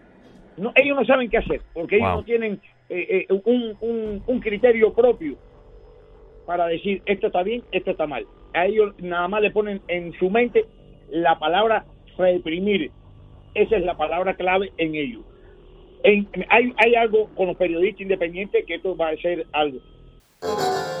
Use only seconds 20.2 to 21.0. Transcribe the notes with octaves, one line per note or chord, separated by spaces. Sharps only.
F2 E3 G#3
D#2 D#3 D4 F#5 G5 B5
F3 F4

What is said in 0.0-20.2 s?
no, ellos no saben qué hacer, porque ellos no tienen eh, eh, un, un, un criterio propio para decir esto está bien, esto está mal. A ellos nada más le ponen en su mente la palabra reprimir. Esa es la palabra clave en ellos. En- hay, hay algo con los periodistas independientes que esto va a ser algo.